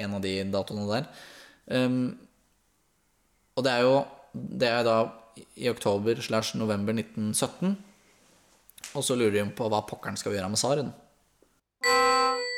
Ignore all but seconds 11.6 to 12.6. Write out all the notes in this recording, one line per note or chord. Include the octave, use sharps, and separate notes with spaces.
C4 B4 B6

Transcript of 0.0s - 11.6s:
En av de datoene der. Um, og det er jo Det er da i oktober slash november 1917. Og så lurer de på hva pokkeren skal gjøre med tsaren.